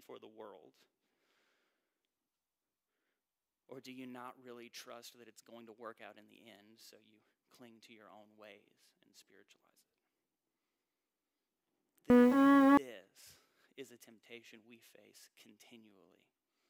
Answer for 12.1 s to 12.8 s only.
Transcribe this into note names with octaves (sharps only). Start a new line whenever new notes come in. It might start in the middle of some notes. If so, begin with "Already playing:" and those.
Already playing: B3
C#4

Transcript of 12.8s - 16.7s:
This is a temptation we face continually.